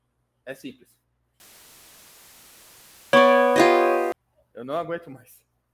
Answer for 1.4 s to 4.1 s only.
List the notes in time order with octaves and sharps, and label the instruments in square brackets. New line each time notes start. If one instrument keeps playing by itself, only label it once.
[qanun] B3 D5 [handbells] C#5 C#6
[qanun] F4 G4 D#5